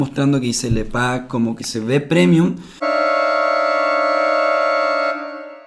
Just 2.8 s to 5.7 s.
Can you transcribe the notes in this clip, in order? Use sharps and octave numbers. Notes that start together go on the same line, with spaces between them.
D4 D#4 C#5 E5 F5 C#6